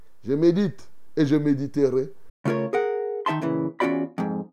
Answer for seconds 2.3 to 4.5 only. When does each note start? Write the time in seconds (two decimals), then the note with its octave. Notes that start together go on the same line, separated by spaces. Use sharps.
2.45 C#3 A3 F4 A#4 C#5
2.73 G#4 A#4 F#5
3.26 D#3 D#4 E5 A5 C6
3.42 A#2 C#3 E3
3.80 E2 C#4 F4 F#4 D5 B5
4.18 F2 G#2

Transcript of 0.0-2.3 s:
Je médite et je méditerai